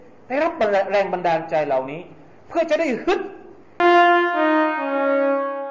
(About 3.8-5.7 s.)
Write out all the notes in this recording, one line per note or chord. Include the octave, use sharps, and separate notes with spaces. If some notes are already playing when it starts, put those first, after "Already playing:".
Already playing: F4
D#4
C#4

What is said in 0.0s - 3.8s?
ได้รับแรงบันดาลใจเหล่านี้เพื่อจะได้ฮึด